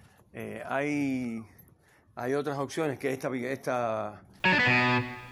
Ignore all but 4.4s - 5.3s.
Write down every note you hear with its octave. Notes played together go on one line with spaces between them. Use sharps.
F#3
D4
B3
B2